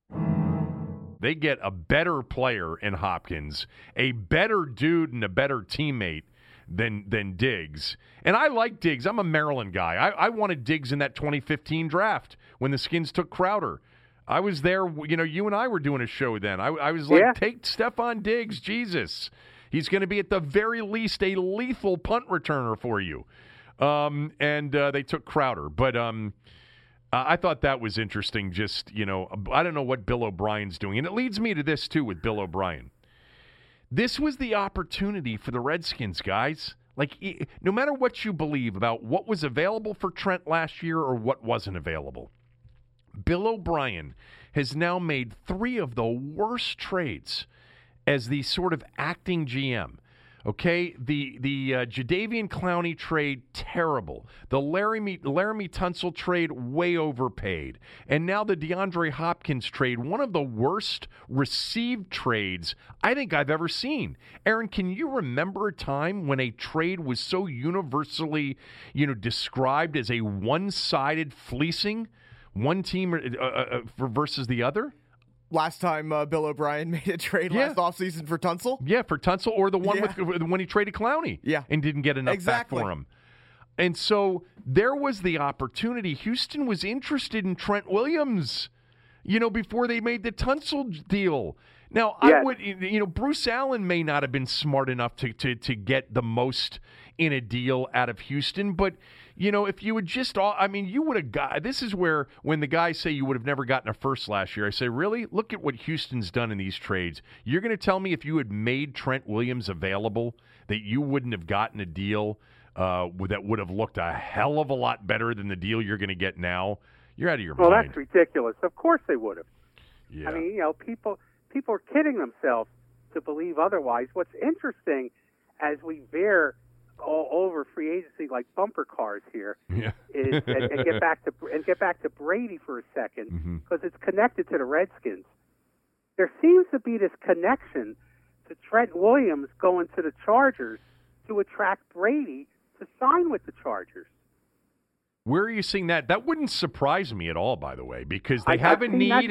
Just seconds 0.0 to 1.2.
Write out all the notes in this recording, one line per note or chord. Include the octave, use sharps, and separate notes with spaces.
F1 F#2 D#3 E3 G#3 A3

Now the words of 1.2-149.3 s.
They get a better player in Hopkins, a better dude, and a better teammate than than Diggs. And I like Diggs. I'm a Maryland guy. I, I wanted Diggs in that 2015 draft when the Skins took Crowder. I was there. You know, you and I were doing a show then. I, I was like, yeah. take Stefon Diggs. Jesus, he's going to be at the very least a lethal punt returner for you. Um, and uh, they took Crowder, but um, I thought that was interesting. Just you know, I don't know what Bill O'Brien's doing, and it leads me to this too with Bill O'Brien. This was the opportunity for the Redskins, guys. Like, no matter what you believe about what was available for Trent last year or what wasn't available, Bill O'Brien has now made three of the worst trades as the sort of acting GM. Okay, the the uh, Jadeveon Clowney trade terrible. The Laremy Laremy Tunsil trade way overpaid, and now the DeAndre Hopkins trade, one of the worst received trades I think I've ever seen. Aaron, can you remember a time when a trade was so universally, you know, described as a one-sided fleecing, one team uh, uh, uh versus the other? last time uh, Bill O'Brien made a trade yeah. last offseason for Tunsil? Yeah, for Tunsil, or the one yeah. with when he traded Clowney. Yeah. And didn't get enough exactly. back for him. And so there was the opportunity. Houston was interested in Trent Williams, you know, before they made the Tunsil deal. Now, yes. I would, you know, Bruce Allen may not have been smart enough to, to, to get the most in a deal out of Houston, but, you know, if you would just, all, I mean, you would have got, this is where, when the guys say you would have never gotten a first last year, I say, really? Look at what Houston's done in these trades. You're going to tell me if you had made Trent Williams available that you wouldn't have gotten a deal uh, that would have looked a hell of a lot better than the deal you're going to get now, you're out of your Well, mind. Well, that's ridiculous. Of course they would have. yeah. I mean, you know, people people are kidding themselves to believe otherwise. What's interesting as we veer all over free agency like bumper cars here yeah. is and, and get back to and get back to Brady for a second Mm-hmm. because it's connected to the Redskins. There seems to be this connection to Trent Williams going to the Chargers to attract Brady to sign with the Chargers. Where are you seeing that? That wouldn't surprise me at all, by the way, because they I- have a need